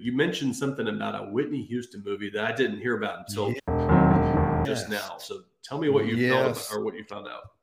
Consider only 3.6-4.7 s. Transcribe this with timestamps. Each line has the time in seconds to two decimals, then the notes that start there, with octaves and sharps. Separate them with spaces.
3.68 E1
3.89 D#2 D#3 F#3 C4
4.11 E1
4.34 D#2 D#3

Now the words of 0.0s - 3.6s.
You mentioned something about a Whitney Houston movie that I didn't hear about until yes.